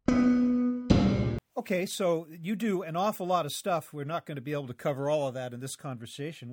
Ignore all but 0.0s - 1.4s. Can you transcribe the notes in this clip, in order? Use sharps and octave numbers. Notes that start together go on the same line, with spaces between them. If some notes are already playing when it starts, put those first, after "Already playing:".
B3
C2 A#2 G3 G#3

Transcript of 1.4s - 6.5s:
Okay, so you do an awful lot of stuff. We're not going to be able to cover all of that in this conversation.